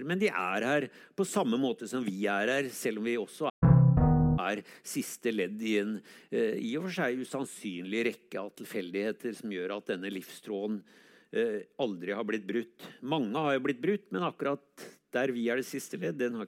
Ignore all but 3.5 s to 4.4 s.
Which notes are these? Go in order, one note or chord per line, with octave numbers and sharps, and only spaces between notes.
C3 E3
E1 E2 D#3 B3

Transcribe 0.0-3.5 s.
Men de er her på samme måte som vi er her, selv om vi også